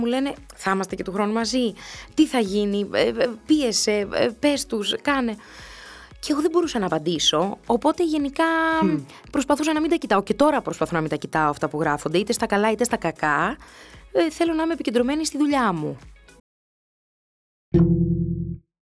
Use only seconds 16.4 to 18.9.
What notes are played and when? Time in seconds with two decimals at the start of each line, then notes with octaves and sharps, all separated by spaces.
17.74 F1 C2 E3 F3